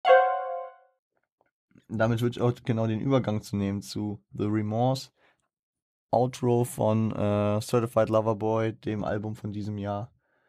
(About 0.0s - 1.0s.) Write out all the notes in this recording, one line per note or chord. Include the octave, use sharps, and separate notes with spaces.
C5 C#5 F5 F#5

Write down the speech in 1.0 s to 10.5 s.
damit würde ich auch genau den Übergang zu nehmen zu The Remorse. Outro von äh, Certified Lover Boy, dem Album von diesem Jahr.